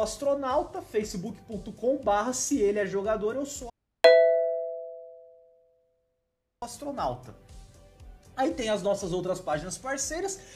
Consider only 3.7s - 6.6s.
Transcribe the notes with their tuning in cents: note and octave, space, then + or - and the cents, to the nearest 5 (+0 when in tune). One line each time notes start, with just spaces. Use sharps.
B4 +35 E5 +0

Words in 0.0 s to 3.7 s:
Astronauta, facebook.com barra Se Ele é Jogador, Eu Sou